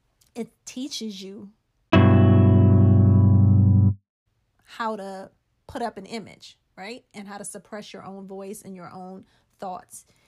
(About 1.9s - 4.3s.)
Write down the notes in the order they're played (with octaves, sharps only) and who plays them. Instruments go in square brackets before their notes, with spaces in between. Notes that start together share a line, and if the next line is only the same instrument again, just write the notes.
[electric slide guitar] G2 B2 F#3 E4